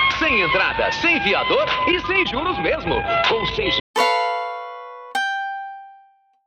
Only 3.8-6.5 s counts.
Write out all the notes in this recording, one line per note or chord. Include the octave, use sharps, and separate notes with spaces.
A4 B4 C#5 F5
G5